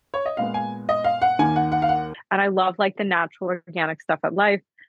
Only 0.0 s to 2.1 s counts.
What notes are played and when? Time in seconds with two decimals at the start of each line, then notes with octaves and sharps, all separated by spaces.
0.14 C#5
0.26 D#5
0.37 A#2 G#3 B3 F5
0.54 G#5
0.89 D#5
1.04 F5
1.22 F#5
1.39 D#2 D#3 A#3 G#5
1.56 F#5
1.72 F#5
1.82 F5
1.89 F#5